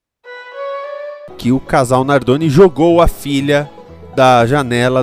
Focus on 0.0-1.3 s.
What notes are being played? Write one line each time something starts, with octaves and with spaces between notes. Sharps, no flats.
B4
C#5
D5